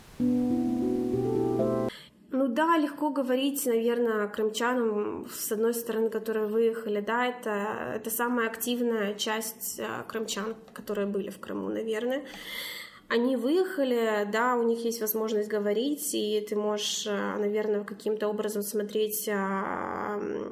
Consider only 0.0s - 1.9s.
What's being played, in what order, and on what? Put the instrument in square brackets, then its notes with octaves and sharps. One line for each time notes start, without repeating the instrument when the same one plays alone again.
[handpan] B2 B3 D4
C4 E4
A3
D4 F#4
B2 G4
A4
E4 G4
A3 C5 E5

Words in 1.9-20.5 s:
Ну да, легко говорить, наверное, крымчанам, с одной стороны, которые выехали, да, это, это самая активная часть а, крымчан, которые были в Крыму, наверное. Они выехали, да, у них есть возможность говорить, и ты можешь, а, наверное, каким-то образом смотреть а,